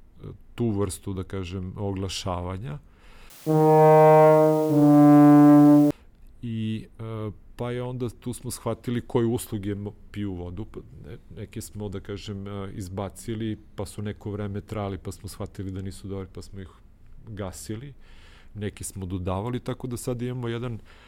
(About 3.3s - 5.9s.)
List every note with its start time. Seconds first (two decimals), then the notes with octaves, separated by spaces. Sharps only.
3.48 D#3
4.71 D3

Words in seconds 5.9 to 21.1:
I uh, pa je onda tu smo shvatili koje usluge piju vodu, pa neke smo, da kažem, izbacili, pa su neko vreme trali, pa smo shvatili da nisu dobri, pa smo ih gasili, neke smo dodavali, tako da sad imamo jedan